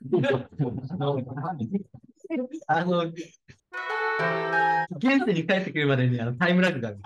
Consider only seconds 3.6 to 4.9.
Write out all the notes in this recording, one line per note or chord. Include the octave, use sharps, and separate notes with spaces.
F#4 B4 E5
A4 F#5 G#5 A5
E3 G4 C5 A#5
G#5 A#5 G6